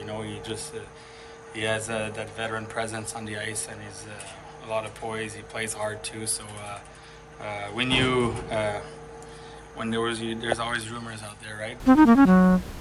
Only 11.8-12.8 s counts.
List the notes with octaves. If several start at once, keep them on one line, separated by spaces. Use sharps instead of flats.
C4
D#4
A#3
C#4
F#3